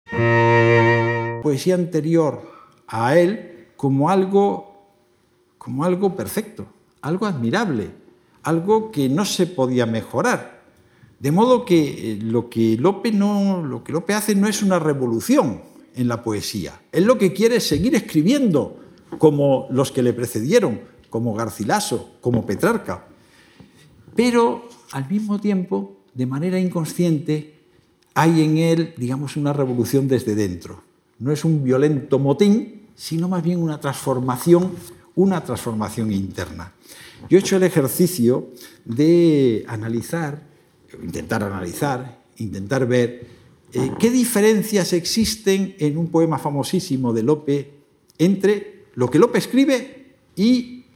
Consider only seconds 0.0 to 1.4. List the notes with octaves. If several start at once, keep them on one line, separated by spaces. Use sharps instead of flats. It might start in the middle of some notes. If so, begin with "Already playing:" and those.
A#2 A#4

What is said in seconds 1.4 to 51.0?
poesía anterior a él como algo, como algo perfecto, algo admirable, algo que no se podía mejorar. De modo que eh, lo que Lope, no, lo que Lope hace no es una revolución en la poesía. Él lo que quiere es seguir escribiendo como los que le precedieron, como Garcilaso, como Petrarca. Pero al mismo tiempo, de manera inconsciente, hay en él, digamos, una revolución desde dentro. No es un violento motín, sino más bien una transformación, una transformación interna. Yo he hecho el ejercicio de analizar, intentar analizar, intentar ver eh, qué diferencias existen en un poema famosísimo de Lope entre lo que Lope escribe y